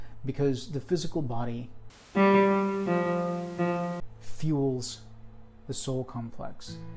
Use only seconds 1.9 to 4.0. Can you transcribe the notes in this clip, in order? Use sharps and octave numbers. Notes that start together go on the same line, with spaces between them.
G3
F3
F3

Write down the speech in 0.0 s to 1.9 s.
because the physical body